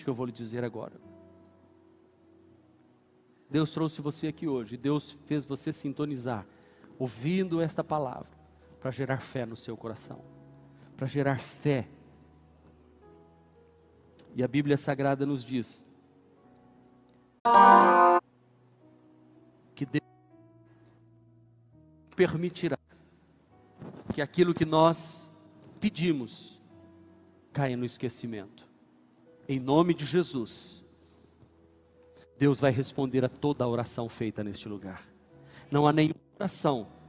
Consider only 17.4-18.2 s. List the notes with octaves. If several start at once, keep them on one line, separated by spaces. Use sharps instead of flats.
A#3
G3
B3
F4
F3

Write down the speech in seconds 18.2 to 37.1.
que Deus permitirá que aquilo que nós pedimos caia no esquecimento em nome de Jesus, Deus vai responder a toda a oração feita neste lugar. Não há nenhuma oração